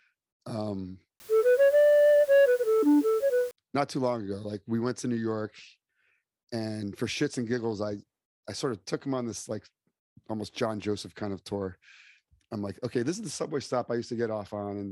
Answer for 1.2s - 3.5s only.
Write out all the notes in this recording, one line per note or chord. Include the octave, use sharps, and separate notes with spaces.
A4
B4
C#5
D5
C#5
B4
B4
A4
D4
A4
C#5
B4